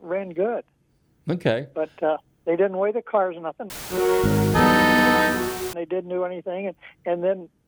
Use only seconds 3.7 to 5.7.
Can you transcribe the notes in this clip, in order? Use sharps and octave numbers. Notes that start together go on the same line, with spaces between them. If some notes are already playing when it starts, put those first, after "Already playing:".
F#3 F#4 A#4
G#1 G#2
E2 F#3 G3 B3 D#4 A4
F#4